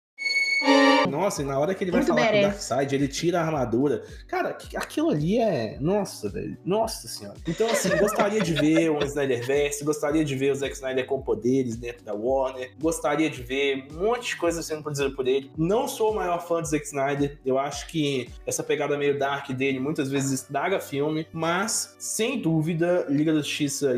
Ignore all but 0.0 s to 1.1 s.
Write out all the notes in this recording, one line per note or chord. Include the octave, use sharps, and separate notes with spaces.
C#7
C#4 D4 A4 C5 D5 A#5